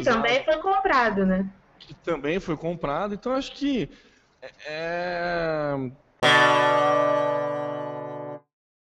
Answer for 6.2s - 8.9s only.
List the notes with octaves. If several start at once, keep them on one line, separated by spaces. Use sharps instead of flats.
B2 D3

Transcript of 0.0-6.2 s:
E também foi comprado, né? Que também foi comprado, então acho que é, é